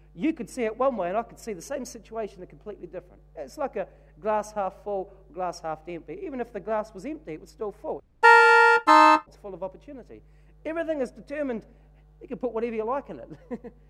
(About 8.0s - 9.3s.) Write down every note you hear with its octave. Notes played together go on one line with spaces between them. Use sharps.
A#4 A5 A#5
D#4 A5 C6 E6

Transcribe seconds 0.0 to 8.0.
You could see it one way, and I could see the same situation a completely different. It's like a glass half full, glass half empty. Even if the glass was empty, it was still full.